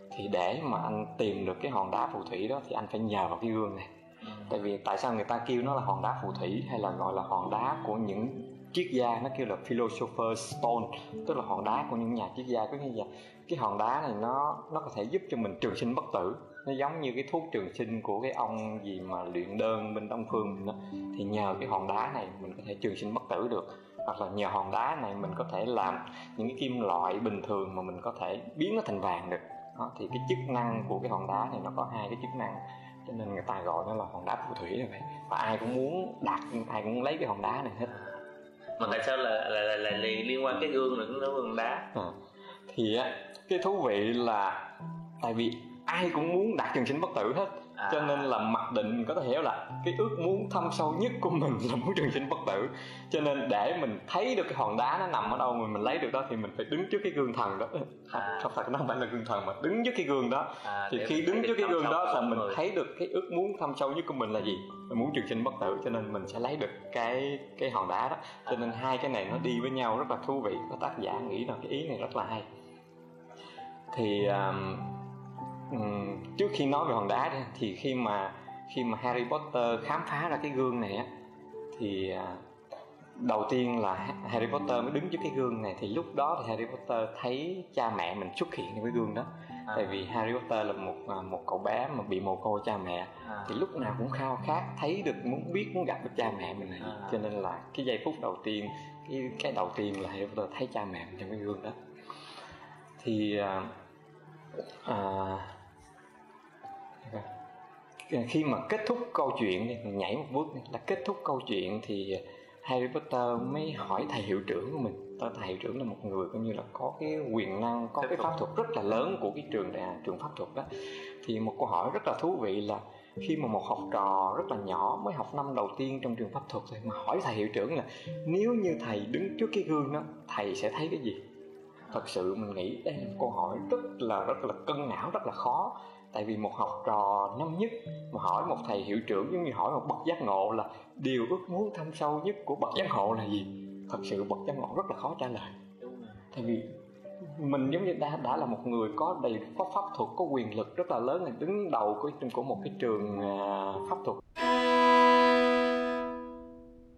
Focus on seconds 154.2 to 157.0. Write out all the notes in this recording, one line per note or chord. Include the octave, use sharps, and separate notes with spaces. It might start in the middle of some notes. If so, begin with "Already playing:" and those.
B3 E4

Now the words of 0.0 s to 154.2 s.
Thì để mà anh tìm được cái hòn đá phù thủy đó thì anh phải nhờ vào cái gương này. Tại vì tại sao người ta kêu nó là hòn đá phù thủy hay là gọi là hòn đá của những triết gia nó kêu là philosopher stone tức là hòn đá của những nhà triết gia. Có nghĩa là cái hòn đá này nó nó có thể giúp cho mình trường sinh bất tử. Nó giống như cái thuốc trường sinh của cái ông gì mà luyện đơn bên đông phương mình đó. thì nhờ cái hòn đá này mình có thể trường sinh bất tử được. Hoặc là nhờ hòn đá này mình có thể làm những cái kim loại bình thường mà mình có thể biến nó thành vàng được. Đó, thì cái chức năng của cái hòn đá này nó có hai cái chức năng. Cho nên người ta gọi nó là hòn đá phù thủy này, vậy và ai cũng muốn đặt ai cũng muốn lấy cái hòn đá này hết mà tại sao là là, là, là, là liên quan cái gương nữa nấu gương đá? À, thì á cái thú vị là tại vì ai cũng muốn đạt trường sinh bất tử hết à. cho nên là mặc định có thể hiểu là cái ước muốn thâm sâu nhất của mình là muốn trường sinh bất tử. Cho nên để mình thấy được cái hòn đá nó nằm ở đâu mà mình lấy được đó thì mình phải đứng trước cái gương thần đó. À. không phải nó không phải là gương thần mà đứng trước cái gương đó. À, thì khi đứng trước cái gương đó là mình thấy được cái ước muốn thâm sâu nhất của mình là gì? Mình muốn trường sinh bất tử. Cho nên mình sẽ lấy được cái cái hòn đá đó. Cho nên hai cái này nó đi với nhau rất là thú vị. Và tác giả nghĩ là cái ý này rất là hay. Thì um, trước khi nói về hòn đá thì khi mà khi mà Harry Potter khám phá ra cái gương này á thì à, đầu tiên là Harry Potter mới đứng trước cái gương này thì lúc đó thì Harry Potter thấy cha mẹ mình xuất hiện trong cái gương đó à. tại vì Harry Potter là một à, một cậu bé mà bị mồ côi cha mẹ à. thì lúc nào cũng khao khát thấy được muốn biết muốn gặp được cha mẹ mình này à. cho nên là cái giây phút đầu tiên cái cái đầu tiên là Harry Potter thấy cha mẹ mình trong cái gương đó thì à, à, Vâng. khi mà kết thúc câu chuyện mình nhảy một bước là kết thúc câu chuyện thì Harry Potter mới hỏi thầy hiệu trưởng của mình. Thầy hiệu trưởng là một người coi như là có cái quyền năng, có cái pháp thuật rất là lớn của cái trường đại, trường pháp thuật đó. Thì một câu hỏi rất là thú vị là khi mà một học trò rất là nhỏ mới học năm đầu tiên trong trường pháp thuật thì mà hỏi thầy hiệu trưởng là, nếu như thầy đứng trước cái gương đó, thầy sẽ thấy cái gì? Thật sự mình nghĩ đây là một câu hỏi rất là rất là cân não rất là khó. Tại vì một học trò năm nhất mà hỏi một thầy hiệu trưởng giống như hỏi một bậc giác ngộ là điều ước muốn thâm sâu nhất của bậc giác ngộ là gì? Thật sự bậc giác ngộ rất là khó trả lời. Tại vì mình giống như đã đã là một người có đầy có pháp thuật có quyền lực rất là lớn là đứng đầu của của một cái trường à, pháp thuật